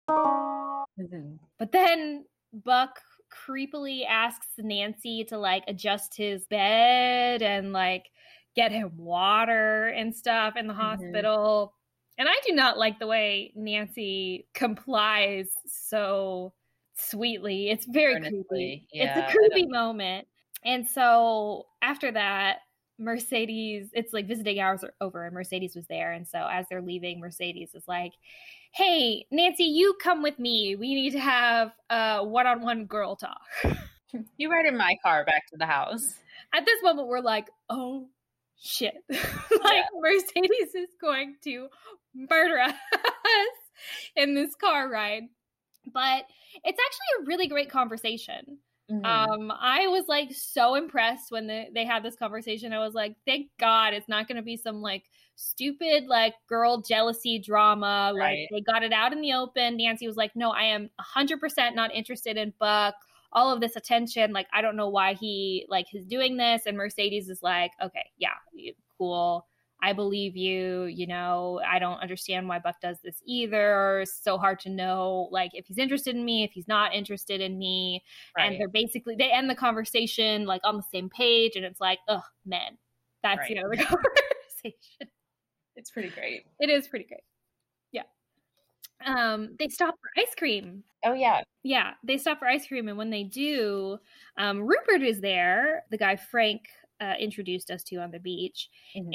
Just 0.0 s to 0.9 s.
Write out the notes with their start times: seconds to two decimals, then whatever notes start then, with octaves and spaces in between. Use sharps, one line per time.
0.08 D#4
0.16 D5
0.24 C#4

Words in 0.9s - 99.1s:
Mm-hmm. But then Buck creepily asks Nancy to like adjust his bed and like get him water and stuff in the Mhm. hospital. And I do not like the way Nancy complies so sweetly. It's very Earnestly, creepy. yeah, it's a creepy moment. And so after that, Mercedes, it's like visiting hours are over, and Mercedes was there. And so as they're leaving, Mercedes is like, Hey, Nancy, you come with me. We need to have a one on one girl talk. You ride in my car back to the house. At this moment, we're like, Oh shit. like, Mercedes is going to murder us in this car ride. But it's actually a really great conversation. Mhm. Um, I was like so impressed when the, they had this conversation. I was like, thank God it's not going to be some like stupid like girl jealousy drama. Like Right. they got it out in the open. Nancy was like, no, I am 100% not interested in Buck. All of this attention, like I don't know why he like is doing this. And Mercedes is like, okay, yeah, cool. I believe you. You know, I don't understand why Buck does this either. It's so hard to know, like, if he's interested in me, if he's not interested in me and they're basically they end the conversation like on the same page and it's like ugh men that's the Right. end of the conversation It's pretty great. it is pretty great yeah um they stop for ice cream Oh yeah. yeah they stop for ice cream and when they do um rupert is there the guy frank uh, introduced us to on the beach Mhm.